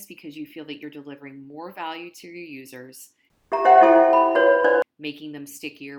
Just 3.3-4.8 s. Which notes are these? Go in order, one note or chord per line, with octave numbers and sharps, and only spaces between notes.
G4 E5 A#5
G4 C5 E5 F#5 G5
E4 F#4 A4 C5 E5 G5
B5
F#4 B4 C#5
D4 B4 C5 D5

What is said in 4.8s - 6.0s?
making them stickier